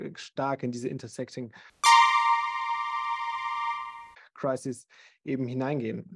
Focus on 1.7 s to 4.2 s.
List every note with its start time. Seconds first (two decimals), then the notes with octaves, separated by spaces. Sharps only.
1.84 A#5 C6 D6